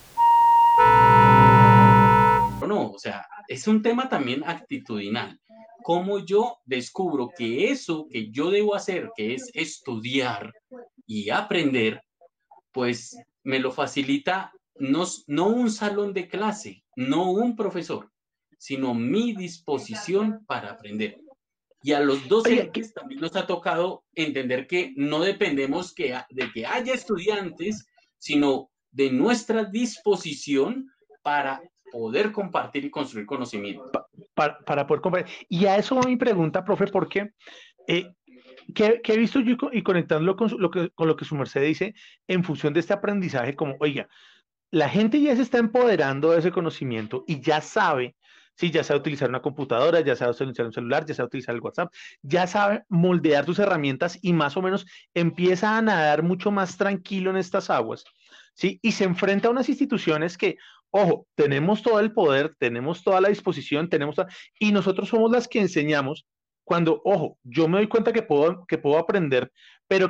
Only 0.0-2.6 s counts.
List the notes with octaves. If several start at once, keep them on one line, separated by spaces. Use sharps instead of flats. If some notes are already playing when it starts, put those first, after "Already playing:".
A#5
A#1 C3 G3 A4 B4